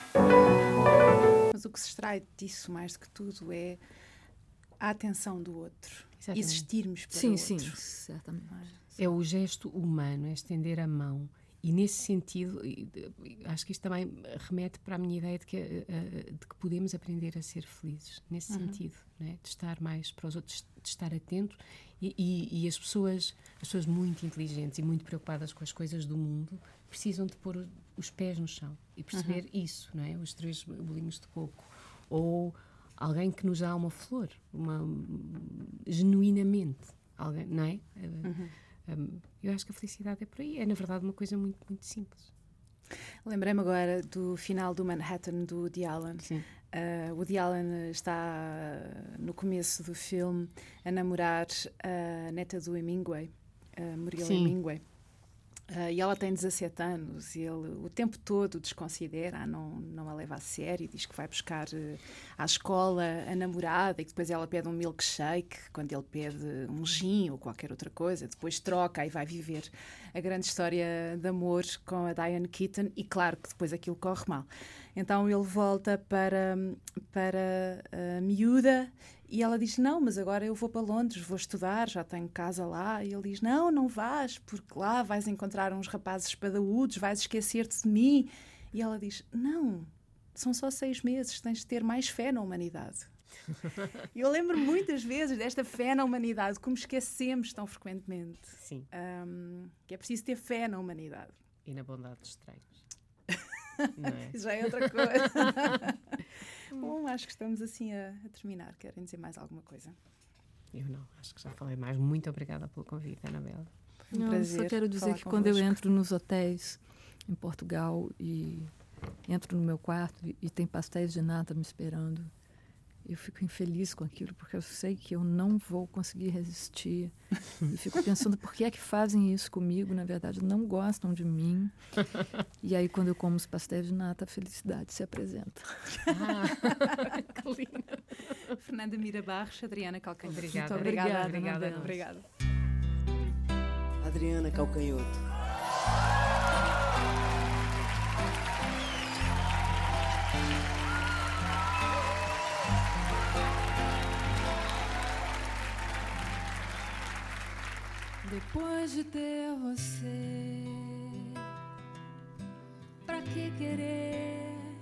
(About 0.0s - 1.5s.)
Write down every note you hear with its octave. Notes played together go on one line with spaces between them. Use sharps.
E2 D3 G3 B3 C#5
B4
B2 F#3 B3
B2 F#3 A3
D5
C#5
B4
A2 F#3 A3 A4
A4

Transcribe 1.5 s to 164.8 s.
Mas o que se extrai disso mais do que tudo é a atenção do outro, Exatamente. existirmos para sim, o outro. Sim, sim, certamente. É o gesto humano, é estender a mão e nesse sentido, acho que isto também remete para a minha ideia de que, eh, eh, de que podemos aprender a ser felizes, nesse uhum. sentido, é? de estar mais para os outros, de estar atento e, e, e, as pessoas, as pessoas muito inteligentes e muito preocupadas com as coisas do mundo precisam de pôr os pés no chão e perceber uhum. isso, não é? Os três bolinhos de coco ou alguém que nos dá uma flor, uma genuinamente, alguém, não é? Uhum. Um, eu acho que a felicidade é por aí. É, na verdade, uma coisa muito, muito simples. Lembrei-me agora do final do Manhattan do Woody Allen. Sim. Uh, Woody Allen está no começo do filme a namorar a neta do Hemingway, a Muriel Sim. Hemingway. Uh, e ela tem 17 anos e ele o tempo todo desconsidera, não, não a leva a sério, diz que vai buscar uh, à escola a namorada e que depois ela pede um milkshake quando ele pede um gin ou qualquer outra coisa, depois troca e vai viver a grande história de amor com a Diane Keaton e claro que depois aquilo corre mal. Então ele volta para, para a miúda e ela diz: Não, mas agora eu vou para Londres, vou estudar, já tenho casa lá. E ele diz: Não, não vais, porque lá vais encontrar uns rapazes espadaúdos, vais esquecer-te de mim. E ela diz: Não, são só seis meses, tens de ter mais fé na humanidade. E eu lembro muitas vezes desta fé na humanidade, como esquecemos tão frequentemente. Sim. Um, que é preciso ter fé na humanidade. E na bondade dos estranhos. Não é? Já é outra coisa. Bom, acho que estamos assim a, a terminar. Querem dizer mais alguma coisa? Eu não, acho que já falei mais. Muito obrigada pelo convite, Anabela. Um Não, prazer só quero dizer que quando eu convosco. entro nos hotéis em Portugal e entro no meu quarto e, e tem pastéis de nata me esperando, eu fico infeliz com aquilo, porque eu sei que eu não vou conseguir resistir. E fico pensando por que é que fazem isso comigo, na verdade não gostam de mim. E aí quando eu como os pastéis de nata, a felicidade se apresenta. que lindo. Fernanda Mira Barros, Adriana Calcanhoto. Obrigada, Muito obrigada, obrigada, obrigada. obrigada. Adriana Calcanhoto. Depois de ter você, pra que querer